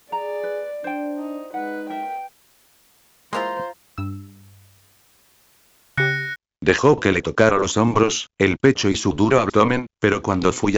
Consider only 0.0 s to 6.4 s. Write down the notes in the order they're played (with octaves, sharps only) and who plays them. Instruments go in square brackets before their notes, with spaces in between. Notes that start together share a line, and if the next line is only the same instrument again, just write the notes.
[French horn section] G#4 [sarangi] D5 [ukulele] A#5
[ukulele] B4
[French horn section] D4 [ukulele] C5 G5
[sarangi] D#4
[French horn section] G#3 D#4 [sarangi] B4 [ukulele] F#5
[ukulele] A#4 E5 [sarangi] G5
[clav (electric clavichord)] G#3 A#3 E4 [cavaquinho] F4 A#5 C6 [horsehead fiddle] C5
[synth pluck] G2 E6
[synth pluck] C#3 G4 [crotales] F#6 A#6 C#7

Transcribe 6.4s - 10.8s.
Dejó que le tocara los hombros, el pecho y su duro abdomen, pero cuando fui